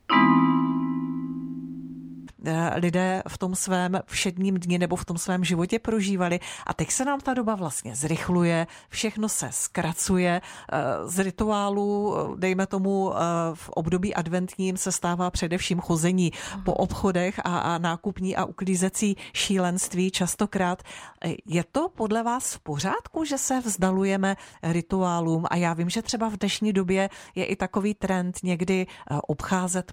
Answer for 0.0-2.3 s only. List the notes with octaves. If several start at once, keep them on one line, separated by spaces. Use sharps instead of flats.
E3 G#3 B3 C4 D#4 E4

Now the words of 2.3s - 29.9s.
eh, lidé v tom svém všedním dni nebo v tom svém životě prožívali. A teď se nám ta doba vlastně zrychluje, všechno se zkracuje, eh, z rituálu, dejme tomu v období adventním se stává především chození chodení po obchodech a, a nákupní a uklízecí šílenství častokrát. Je to podle vás v pořádku, že se vzdalujeme rituálům? A já vím, že třeba v dnešní době je i takový trend někdy eh, obcházet